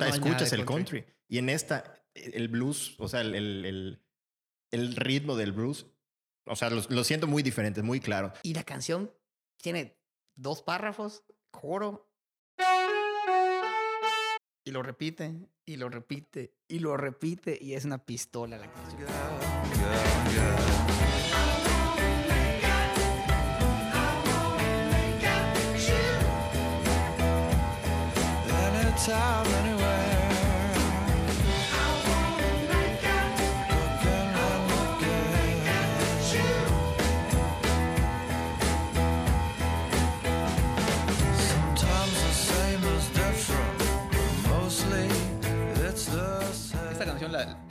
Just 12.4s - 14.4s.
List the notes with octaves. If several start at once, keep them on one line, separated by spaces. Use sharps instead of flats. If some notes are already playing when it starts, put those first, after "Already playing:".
F#4
G#4
F#4
A4
A4